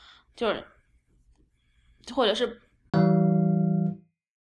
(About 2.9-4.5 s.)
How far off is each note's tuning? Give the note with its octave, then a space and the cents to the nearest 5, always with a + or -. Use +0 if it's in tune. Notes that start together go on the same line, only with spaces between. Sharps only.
E3 -15 G3 -40 F5 -15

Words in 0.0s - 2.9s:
就是或者是，